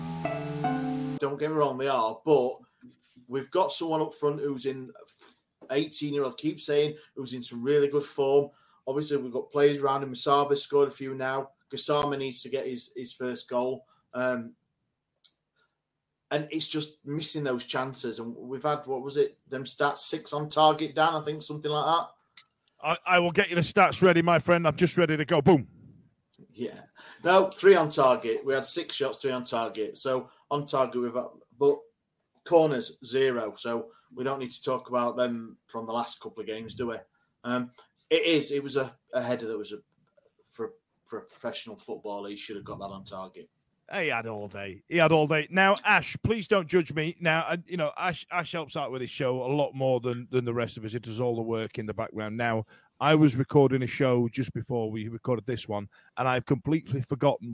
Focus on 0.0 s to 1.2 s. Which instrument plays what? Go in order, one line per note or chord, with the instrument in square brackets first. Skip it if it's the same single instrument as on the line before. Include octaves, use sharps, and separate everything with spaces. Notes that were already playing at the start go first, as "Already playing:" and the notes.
Already playing: [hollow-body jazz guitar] E2
D3 E5
C4 F#5